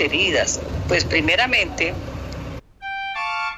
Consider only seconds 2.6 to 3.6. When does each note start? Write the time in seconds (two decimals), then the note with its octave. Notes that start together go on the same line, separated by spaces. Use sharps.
2.81 G5
3.14 F5 A5 C#6 D6